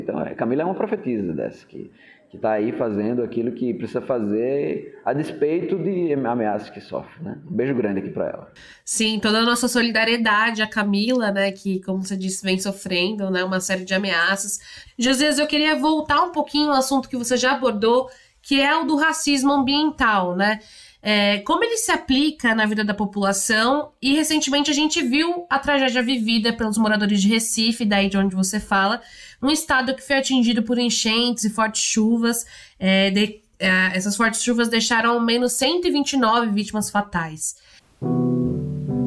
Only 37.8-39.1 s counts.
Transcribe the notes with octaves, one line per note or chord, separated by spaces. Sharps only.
C3 E3 B3 F#4
E2 D3 F#3
C3 G3 B3